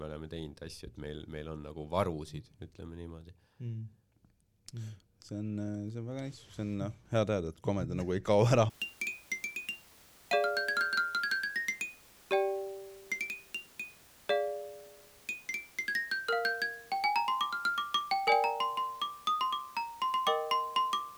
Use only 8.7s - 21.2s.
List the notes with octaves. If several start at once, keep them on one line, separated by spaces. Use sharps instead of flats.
F7
D7
D#7
C7
D7
D#7
F7
G#4 D5 F5 D#7
F6
G6
G#6
F6
G6
G6
F6
F6
G#6
G6
G#6
A#6
C7
D#7
G4 D5 G5
C7
D7
D#7
F7
D#7
G#4 D5 F5
D#7
C7
D7
C7
G#6
A#6
G6
A#4 F5 F6
G6
G#6
G5
G#5
A#5
C6
D6
F6
F6
D6
D6
G5
A#4 D5 G5 G#5
A#5
C6
C6
D6
D#6
C6
D6
A#5
C6
C6
A#4 D#5 G5 D6
C6
C6
D6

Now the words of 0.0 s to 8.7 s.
me oleme teinud asju, et meil, meil on nagu varusid, ütleme niimoodi. mm.. see on, see on väga nice, see on noh, hea teada, et komedi nagu ei kao ära,